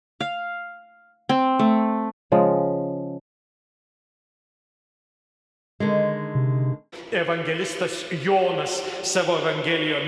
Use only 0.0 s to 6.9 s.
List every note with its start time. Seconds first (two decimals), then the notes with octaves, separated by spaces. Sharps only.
0.20 F5
1.29 C4
1.59 A3
2.32 C#3 F3 G#3
5.80 D3 D#3 G#3
6.35 C3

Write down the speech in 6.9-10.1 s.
evangelistas Jonas savo evangelijoje.